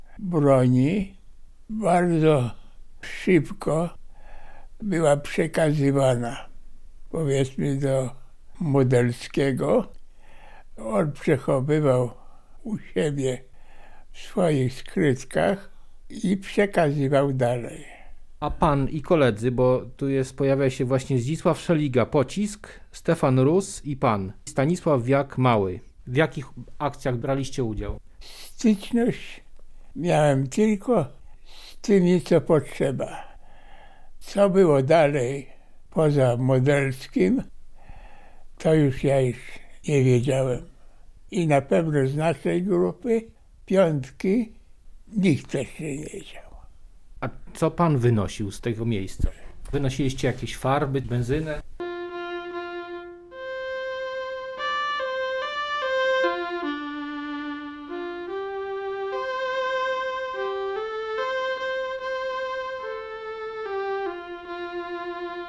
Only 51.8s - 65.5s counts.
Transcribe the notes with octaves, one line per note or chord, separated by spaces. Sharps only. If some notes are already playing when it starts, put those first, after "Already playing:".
Already playing: F4
F4
F4
C5
D5
C5
D5
C5
F4
D4
F4
G4
C5
G4
A4
C5
C5
C5
A4
G4
F4
F4